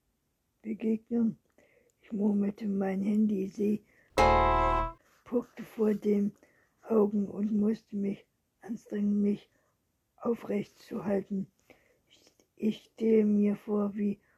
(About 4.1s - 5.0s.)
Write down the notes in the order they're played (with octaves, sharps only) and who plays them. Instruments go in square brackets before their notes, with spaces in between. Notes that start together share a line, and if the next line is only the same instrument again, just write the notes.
[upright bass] D#1 A3 [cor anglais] E4 [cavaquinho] F#4 G#4 A4 [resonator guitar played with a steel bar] C5